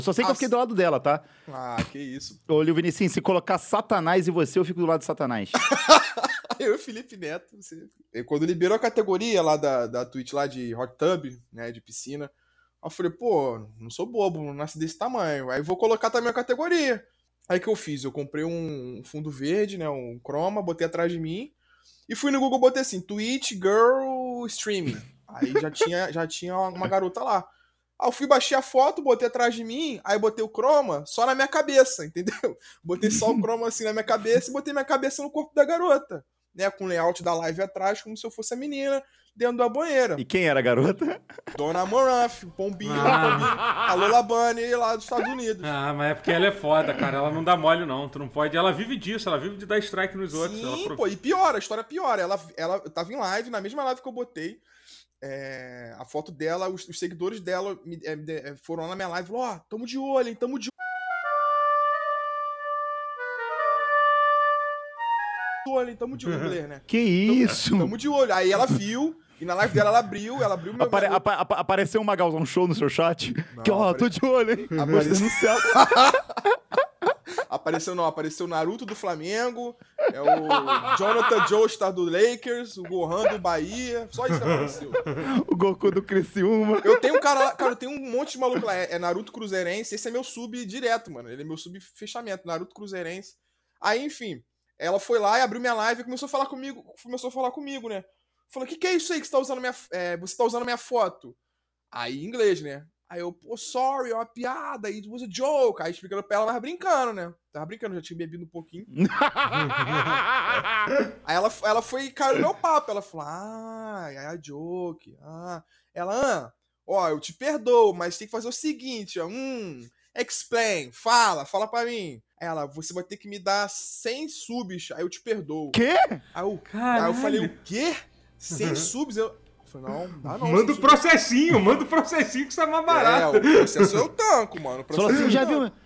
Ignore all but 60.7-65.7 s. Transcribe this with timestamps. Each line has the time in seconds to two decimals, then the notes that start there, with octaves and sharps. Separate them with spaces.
60.80 F#5
60.94 F#5
61.10 F5
61.24 D5
61.94 D#5
61.99 D5
62.59 D5
63.19 B4
63.38 A#4
63.50 D#5
63.59 D5
63.79 D5
64.99 A#5
65.19 G#5
65.33 G#5
65.38 F#5